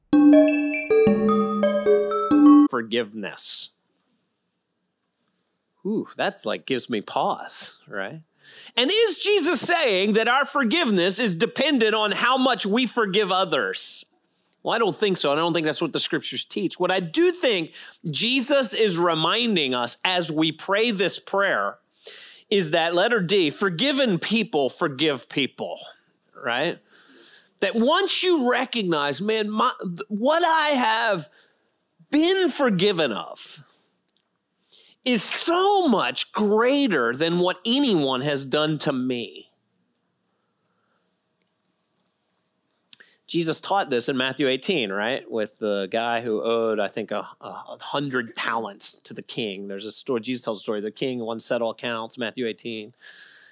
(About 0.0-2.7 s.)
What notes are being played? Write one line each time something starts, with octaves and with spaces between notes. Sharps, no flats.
D4
D#5
E7
D7
A4
G#3
D#6
D5
G#4
E6
D4
C#6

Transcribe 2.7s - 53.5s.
forgiveness? Ooh, that's like gives me pause, right? And is Jesus saying that our forgiveness is dependent on how much we forgive others? Well, I don't think so. And I don't think that's what the scriptures teach. What I do think Jesus is reminding us as we pray this prayer is that letter D, forgiven people forgive people, right? That once you recognize, man, my, what I have been forgiven of is so much greater than what anyone has done to me. Jesus taught this in Matthew 18, right? With the guy who owed, I think, a, a, hundred talents to the king. There's a story, Jesus tells a story. The king wants to settle accounts, Matthew 18.